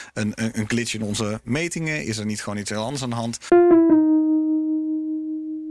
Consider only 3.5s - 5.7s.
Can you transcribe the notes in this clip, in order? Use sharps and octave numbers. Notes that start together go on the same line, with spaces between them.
F4
E4
D#4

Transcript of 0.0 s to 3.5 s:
een, een een glitch in onze metingen? Is er niet gewoon iets heel anders aan de hand?